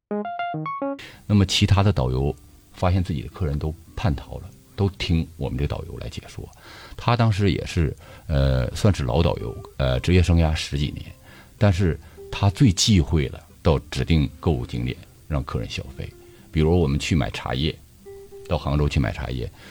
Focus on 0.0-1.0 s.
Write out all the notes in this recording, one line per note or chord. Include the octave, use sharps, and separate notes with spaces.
G#3
F5
F5
D#3
C#6
C#4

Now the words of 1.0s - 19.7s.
那么其他的导游发现自己的客人都叛逃了，都听我们这导游来解说。他当时也是呃，算是老导游，呃，职业生涯十几年，但是他最忌讳了到指定购物景点让客人消费。比如我们去买茶叶，到杭州去买茶叶，